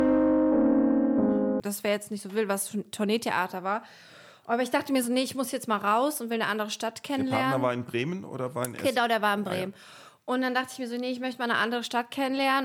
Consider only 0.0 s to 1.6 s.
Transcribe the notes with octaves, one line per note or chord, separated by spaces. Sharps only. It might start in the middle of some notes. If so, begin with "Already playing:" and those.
Already playing: C4 D#4
A#3 C#4
G#3 C4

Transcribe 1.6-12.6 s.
das wäre jetzt nicht so wild, was Tourneetheater war. Aber ich dachte mir so, nee, ich muss jetzt mal raus und will eine andere Stadt Der kennenlernen. Partner war in Bremen oder war in Essen? Genau, der war in Bremen. Und dann dachte ich mir so, nee, ich möchte mal eine andere Stadt kennenlernen.